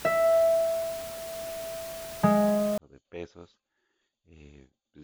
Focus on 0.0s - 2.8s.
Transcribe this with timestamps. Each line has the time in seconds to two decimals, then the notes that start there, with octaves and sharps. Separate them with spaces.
0.05 E5
2.23 G#3